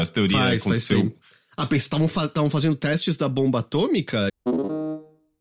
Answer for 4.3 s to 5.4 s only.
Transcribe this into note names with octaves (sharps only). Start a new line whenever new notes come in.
B2
E2
C#3
G2
D#3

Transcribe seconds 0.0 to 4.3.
Essa teoria faz, aconteceu... Faz tempo. Ah, estavam fa fazendo testes da bomba atômica?